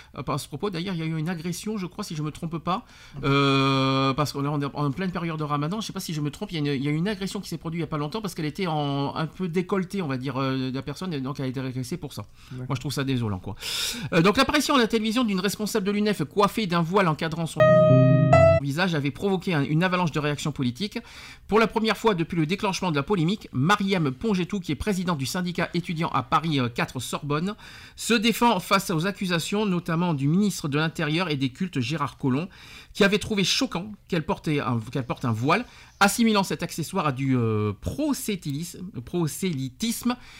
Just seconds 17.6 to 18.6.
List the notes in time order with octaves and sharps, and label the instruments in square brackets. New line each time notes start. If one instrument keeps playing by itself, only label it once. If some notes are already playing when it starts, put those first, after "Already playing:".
Already playing: [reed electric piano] C3 E3 [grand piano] D#5
[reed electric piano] F#3
C3
D#3
[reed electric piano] F#2 [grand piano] E5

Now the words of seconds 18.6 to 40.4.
visage avait provoqué un- une avalanche de réactions politiques. Pour la première fois depuis le déclenchement de la polémique, Mariam Pongetou, qui est présidente du syndicat étudiant à Paris euh, 4 Sorbonne, se défend face aux accusations notamment du ministre de l'Intérieur et des cultes Gérard Collomb, qui avait trouvé choquant qu'elle porte un voile, assimilant cet accessoire à du euh, prosélytisme.